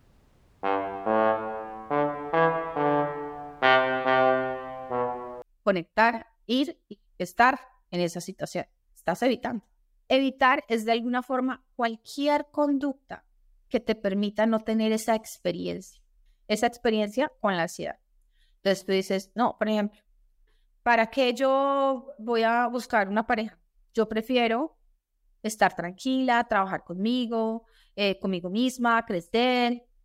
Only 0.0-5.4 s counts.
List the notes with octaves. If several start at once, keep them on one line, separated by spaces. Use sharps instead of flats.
G2
A2
D3
E3
D3
C3
C3
B2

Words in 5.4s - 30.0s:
conectar, ir y estar en esa situación. Estás evitando. Evitar es de alguna forma cualquier conducta que te permita no tener esa experiencia, esa experiencia con la ansiedad. Entonces tú dices, no, por ejemplo, ¿para qué yo voy a buscar una pareja? Yo prefiero estar tranquila, trabajar conmigo, eh, conmigo misma, crecer.